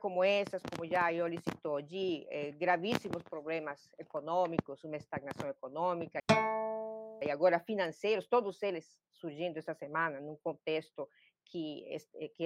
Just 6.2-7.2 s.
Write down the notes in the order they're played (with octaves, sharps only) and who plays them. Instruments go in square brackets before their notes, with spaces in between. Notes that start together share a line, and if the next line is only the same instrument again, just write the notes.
[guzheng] A3